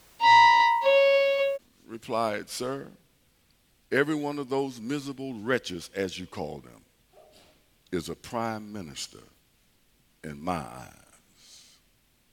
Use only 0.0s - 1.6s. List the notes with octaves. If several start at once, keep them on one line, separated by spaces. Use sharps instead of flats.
A#5 B5
C#5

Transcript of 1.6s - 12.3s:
replied, Sir, every one of those miserable wretches, as you call them, is a prime minister in my eyes.